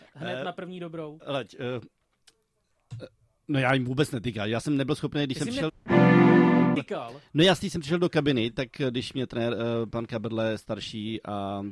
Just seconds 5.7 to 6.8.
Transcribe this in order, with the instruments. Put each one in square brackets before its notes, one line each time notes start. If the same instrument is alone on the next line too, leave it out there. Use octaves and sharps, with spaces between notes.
[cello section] C3 F3 G3 B3 D4 F4